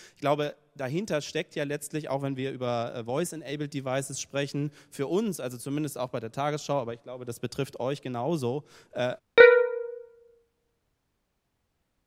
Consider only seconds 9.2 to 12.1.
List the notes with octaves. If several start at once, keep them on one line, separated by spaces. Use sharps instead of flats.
A#4 B4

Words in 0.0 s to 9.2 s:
Ich glaube, dahinter steckt ja letztlich, auch wenn wir über äh, Voice-Enabled Devices sprechen, für uns, also zumindest auch bei der Tagesschau, aber ich glaube, das betrifft euch genauso, äh,